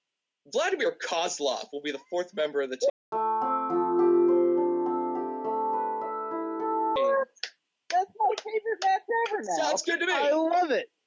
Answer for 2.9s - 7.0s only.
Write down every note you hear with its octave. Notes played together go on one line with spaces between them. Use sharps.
A3
C4
F3
G4
C5
D4
C4
G4
A3
B4
E5
E4
A4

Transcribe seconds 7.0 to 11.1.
What? That's my favorite match ever now. Sounds good to me. I love it.